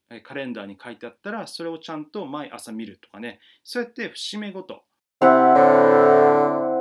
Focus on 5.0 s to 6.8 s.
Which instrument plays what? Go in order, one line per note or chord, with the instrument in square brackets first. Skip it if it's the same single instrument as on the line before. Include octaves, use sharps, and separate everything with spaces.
[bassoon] C3 [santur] C4 E4 F#5
[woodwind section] A2 [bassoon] D3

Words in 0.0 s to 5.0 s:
カレンダーに書いてあったらそれをちゃんと毎朝見るとかねそうやって節目ごと